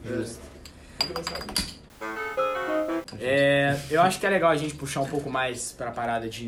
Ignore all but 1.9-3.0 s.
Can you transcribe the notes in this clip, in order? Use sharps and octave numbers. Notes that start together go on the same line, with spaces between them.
A2
C#3 G#4 A4
D3 G#4 C5 E6
C#3 F#4
D#4 D#5
C3 E3 E4